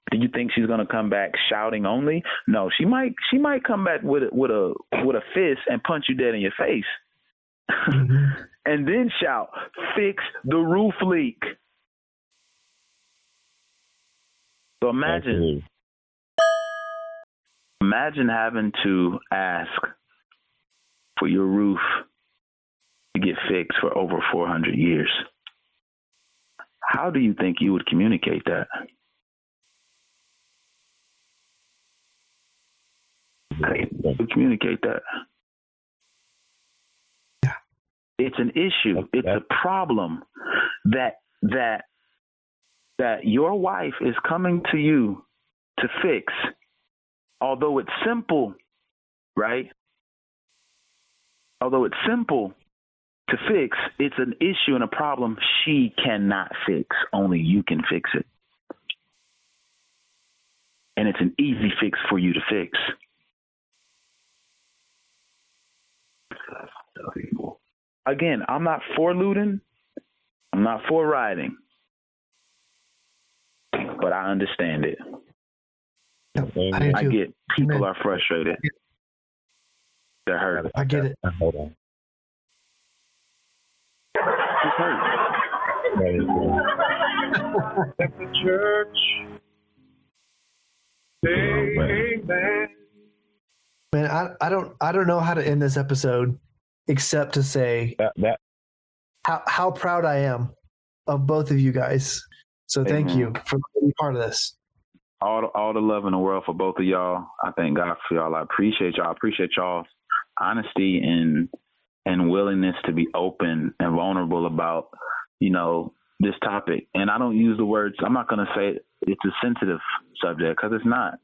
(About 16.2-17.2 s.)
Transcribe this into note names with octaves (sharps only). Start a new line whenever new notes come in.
E5 D#6 G#6